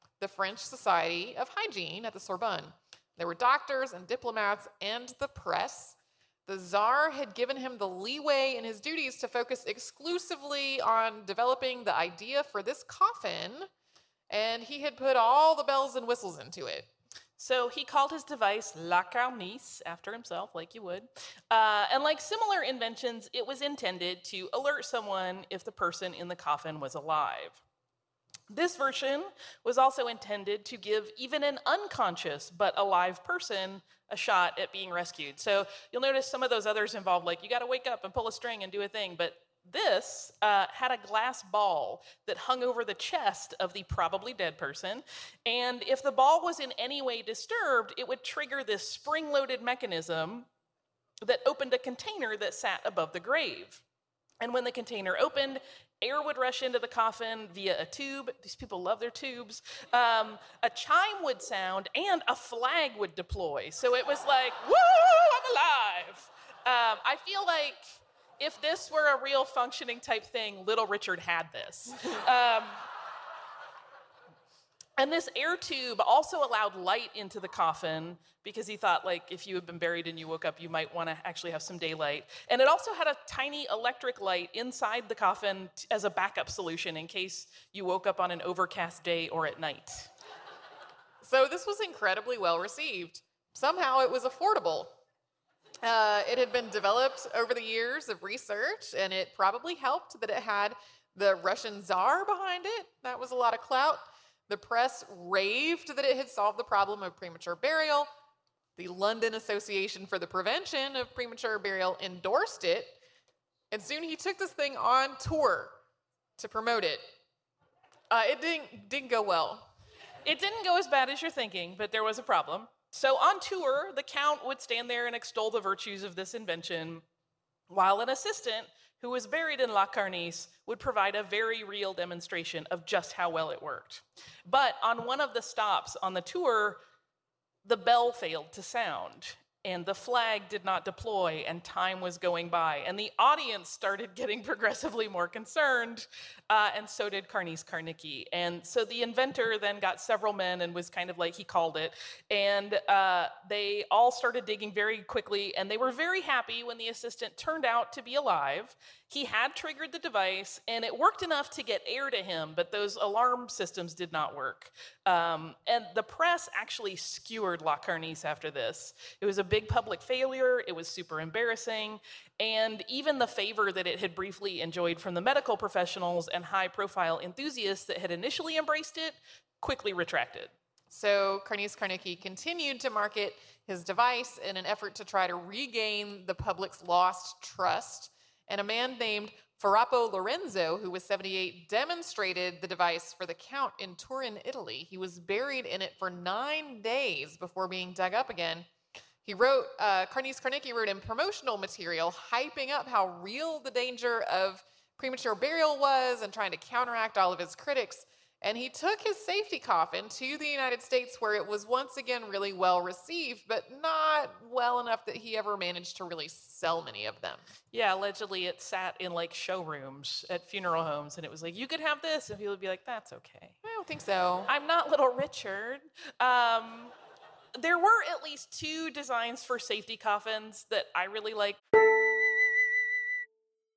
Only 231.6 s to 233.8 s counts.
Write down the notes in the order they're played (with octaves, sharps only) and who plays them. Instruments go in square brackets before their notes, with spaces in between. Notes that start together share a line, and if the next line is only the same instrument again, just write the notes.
[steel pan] A4 [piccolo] B6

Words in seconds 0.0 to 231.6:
the French Society of Hygiene at the Sorbonne. There were doctors and diplomats and the press. The czar had given him the leeway in his duties to focus exclusively on developing the idea for this coffin, and he had put all the bells and whistles into it. So he called his device La Karnice, after himself, like you would. Uh, and like similar inventions, it was intended to alert someone if the person in the coffin was alive. This version was also intended to give even an unconscious but alive person a shot at being rescued. So you'll notice some of those others involved, like you got to wake up and pull a string and do a thing, but this uh, had a glass ball that hung over the chest of the probably dead person. And if the ball was in any way disturbed, it would trigger this spring loaded mechanism that opened a container that sat above the grave. And when the container opened, air would rush into the coffin via a tube. These people love their tubes. Um, a chime would sound, and a flag would deploy. So it was like, woo, I'm alive. Um, I feel like if this were a real functioning type thing, Little Richard had this. Um, and this air tube also allowed light into the coffin because he thought, like, if you had been buried and you woke up, you might want to actually have some daylight. And it also had a tiny electric light inside the coffin as a backup solution in case you woke up on an overcast day or at night. So this was incredibly well received. Somehow it was affordable. Uh, it had been developed over the years of research, and it probably helped that it had the Russian czar behind it. That was a lot of clout. The press raved that it had solved the problem of premature burial. The London Association for the Prevention of Premature Burial endorsed it. And soon he took this thing on tour to promote it. Uh, it didn't, didn't go well. It didn't go as bad as you're thinking, but there was a problem. So on tour, the count would stand there and extol the virtues of this invention, while an assistant who was buried in La Karnice would provide a very real demonstration of just how well it worked. But on one of the stops on the tour, the bell failed to sound and the flag did not deploy and time was going by. And the audience started getting progressively more concerned uh, and so did Karnice Karnicki and so the inventor then got several men and was kind of like he called it. And uh, they all started digging very quickly and they were very happy when the assistant turned out to be alive he had triggered the device and it worked enough to get air to him but those alarm systems did not work um, and the press actually skewered la Karnice after this it was a big public failure. It was super embarrassing. And even the favor that it had briefly enjoyed from the medical professionals and high profile enthusiasts that had initially embraced it quickly retracted. So Karnice Karnicki continued to market his device in an effort to try to regain the public's lost trust. And a man named Farrapo Lorenzo, who was 78, demonstrated the device for the Count in Turin, Italy. He was buried in it for nine days before being dug up again. He wrote, uh, Karnice Karnicki wrote in promotional material hyping up how real the danger of premature burial was and trying to counteract all of his critics. And he took his safety coffin to the United States where it was once again really well received, but not well enough that he ever managed to really sell many of them. Yeah, allegedly it sat in like showrooms at funeral homes and it was like, you could have this. And people would be like, that's okay. I don't think so. I'm not little Richard. Um, there were at least two designs for safety coffins that I really like.